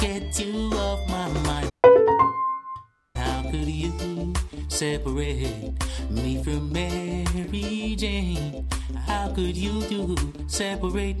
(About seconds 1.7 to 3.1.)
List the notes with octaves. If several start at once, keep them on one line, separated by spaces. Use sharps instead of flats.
B4
A4
A#5
C6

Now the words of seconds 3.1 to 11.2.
How could you separate me from Mary Jane? How could you, do separate